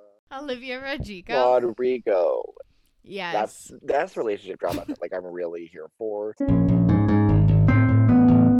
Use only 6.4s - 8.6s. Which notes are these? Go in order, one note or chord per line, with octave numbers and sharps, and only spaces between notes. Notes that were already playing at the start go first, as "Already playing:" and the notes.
Already playing: C#4
A#1
A#1
G#2
G#2
G#1
G#1
A2 C4
A2
A1 B3
A1